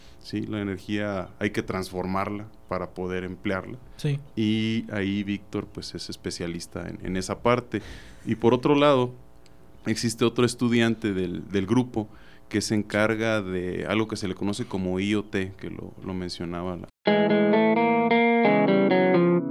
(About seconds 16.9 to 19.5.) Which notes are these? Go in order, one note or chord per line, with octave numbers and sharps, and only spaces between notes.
A2 E3 G#3
G#3
A3
A#3
A#3
E2 C#3 E3 G#3
G3
F#3
F3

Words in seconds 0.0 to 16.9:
¿sí? La energía hay que transformarla para poder emplearla. Sí. Y ahí Víctor pues es especialista en, en, esa parte. Y por otro lado, existe otro estudiante del, del grupo que se encarga de algo que se le conoce como IoT, que lo, lo mencionaba